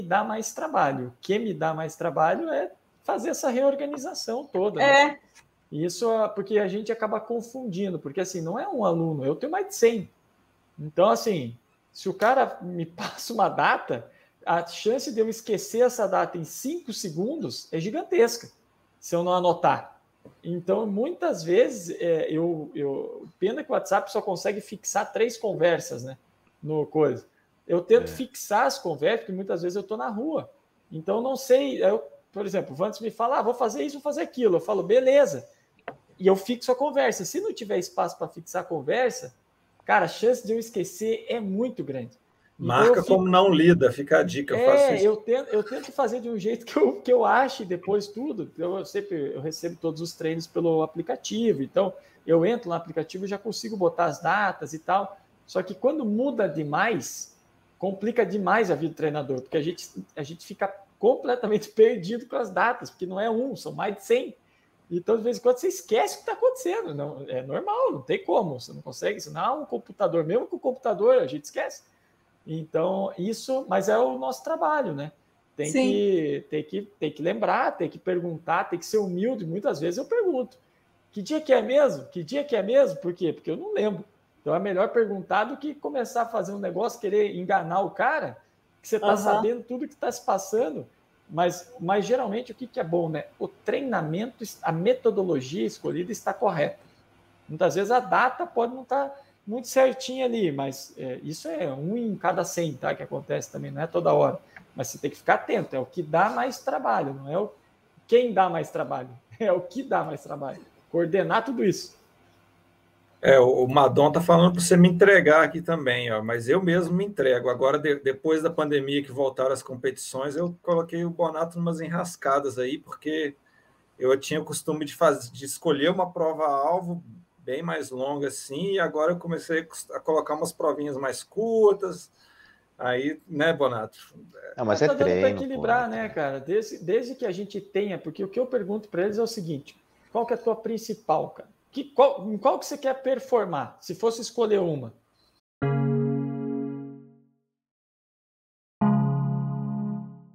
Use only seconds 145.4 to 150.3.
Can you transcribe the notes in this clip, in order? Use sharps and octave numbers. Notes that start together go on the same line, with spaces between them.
C#3 A#3 C#4 G#4
C#3 F3 G#3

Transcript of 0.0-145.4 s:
dá mais trabalho. O que me dá mais trabalho é fazer essa reorganização toda. né? Isso é porque a gente acaba confundindo, porque assim, não é um aluno, eu tenho mais de 100. Então, assim, se o cara me passa uma data, a chance de eu esquecer essa data em 5 segundos é gigantesca, se eu não anotar. Então, muitas vezes, é, eu, eu. Pena que o WhatsApp só consegue fixar três conversas, né? No coisa. Eu tento É. fixar as conversas, porque muitas vezes eu estou na rua. Então, não sei. Eu, por exemplo, o Vantes me fala, ah, vou fazer isso, vou fazer aquilo. Eu falo, beleza. E eu fixo a conversa. Se não tiver espaço para fixar a conversa, cara, a chance de eu esquecer é muito grande. Marca eu fico- como não lida, fica a dica. Eu faço é, isso. eu tento, eu tento fazer de um jeito que eu, que eu ache depois tudo. Eu sempre eu recebo todos os treinos pelo aplicativo, então eu entro no aplicativo e já consigo botar as datas e tal. Só que quando muda demais, complica demais a vida do treinador, porque a gente, a gente fica completamente perdido com as datas, porque não é um, são mais de 100. Então, de vez em quando, você esquece o que está acontecendo. Não, é normal, não tem como. Você não consegue ensinar um computador, mesmo com o computador, a gente esquece. Então, isso, mas é o nosso trabalho, né? Tem Sim. que, tem, que, tem que lembrar, tem que perguntar, tem que ser humilde. Muitas vezes eu pergunto: que dia que é mesmo? Que dia que é mesmo? Por quê? Porque eu não lembro. Então é melhor perguntar do que começar a fazer um negócio, querer enganar o cara, que você está Aham. sabendo tudo que está se passando. Mas, mas geralmente o que, que é bom, né? O treinamento, a metodologia escolhida está correta. Muitas vezes a data pode não estar muito certinha ali, mas é, isso é um em cada 100, tá? Que acontece também, não é toda hora. Mas você tem que ficar atento, é o que dá mais trabalho, não é o quem dá mais trabalho, é o que dá mais trabalho. Coordenar tudo isso. É, o Madon tá falando para você me entregar aqui também, ó, mas eu mesmo me entrego. Agora, de- depois da pandemia que voltaram as competições, eu coloquei o Bonato umas enrascadas aí, porque eu tinha o costume de, fazer, de escolher uma prova-alvo bem mais longa assim, e agora eu comecei a colocar umas provinhas mais curtas. Aí, né, Bonato? Ah, mas tá é dando para treino. equilibrar, pô. né, cara? Desde, desde que a gente tenha, porque o que eu pergunto para eles é o seguinte: qual que é a tua principal, cara? Que, qual, em qual que você quer performar? Se fosse escolher uma,